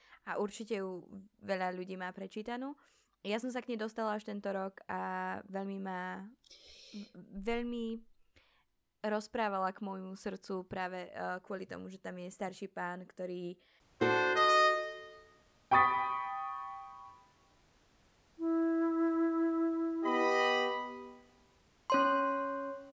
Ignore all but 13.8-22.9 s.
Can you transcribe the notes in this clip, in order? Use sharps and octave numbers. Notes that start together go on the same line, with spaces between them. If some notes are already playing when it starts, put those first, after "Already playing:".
D4 F#4 A4 C5
D#5
G5 B5 C#6 D#6 A6 B6
E4
B3 G4 D#5 B5
C#4 C#5 C6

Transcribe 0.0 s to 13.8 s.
a určite ju veľa ľudí má prečítanú. Ja som sa k nej dostala až tento rok a veľmi ma veľmi rozprávala k môjmu srdcu práve uh, kvôli tomu, že tam je starší pán, ktorý